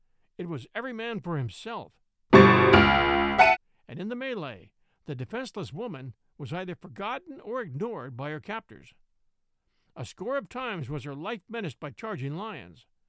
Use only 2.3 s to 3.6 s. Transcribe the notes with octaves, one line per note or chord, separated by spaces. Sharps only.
G1 B2 G3 C5 C#6 A6
C#2 F6 D7
E5 F#5 A5 C#7 D#7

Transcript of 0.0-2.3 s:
It was every man for himself,